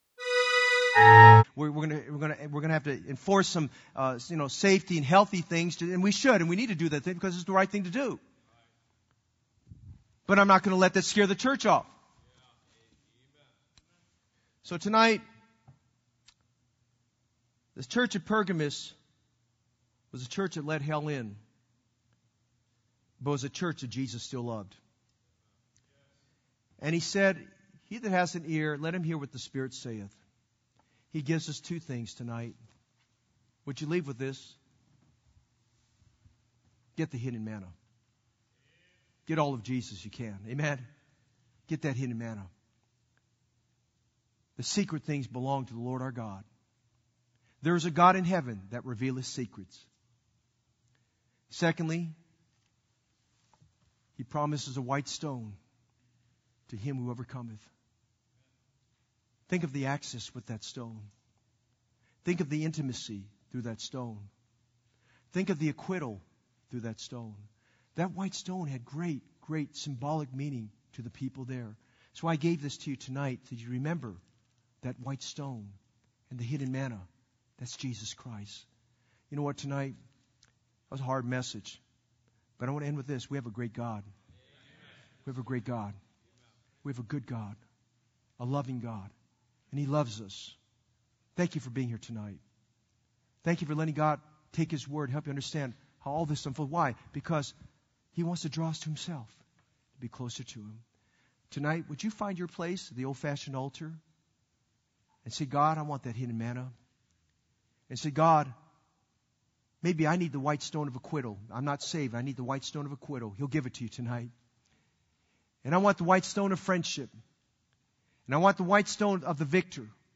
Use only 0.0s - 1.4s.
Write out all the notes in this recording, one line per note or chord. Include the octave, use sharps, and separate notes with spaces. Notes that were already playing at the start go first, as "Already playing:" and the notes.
B4 B5 D#6
A2 A3 A4 G#5 A#5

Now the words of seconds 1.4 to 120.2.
We're, we're going to we're going to we're going to have to enforce some uh, you know safety and healthy things, to, and we should, and we need to do that thing because it's the right thing to do. But I'm not going to let that scare the church off. So tonight, the church at Pergamus was a church that let hell in, but was a church that Jesus still loved. And he said, He that has an ear, let him hear what the Spirit saith. He gives us two things tonight. Would you leave with this? Get the hidden manna. Get all of Jesus you can. Amen. Get that hidden manna. The secret things belong to the Lord our God. There is a God in heaven that revealeth secrets. Secondly, he promises a white stone to him who overcometh. Think of the access with that stone. Think of the intimacy through that stone. Think of the acquittal through that stone. That white stone had great, great symbolic meaning to the people there. So I gave this to you tonight that you remember that white stone and the hidden manna. That's Jesus Christ. You know what, tonight? That was a hard message. But I want to end with this. We have a great God. We have a great God. We have a good God, a loving God, and He loves us. Thank you for being here tonight. Thank you for letting God take His word, help you understand how all this unfolds. Why? Because He wants to draw us to Himself, to be closer to Him. Tonight, would you find your place at the old fashioned altar and say, God, I want that hidden manna? And say, God, Maybe I need the white stone of acquittal. I'm not saved. I need the white stone of acquittal. He'll give it to you tonight. And I want the white stone of friendship. And I want the white stone of the victor.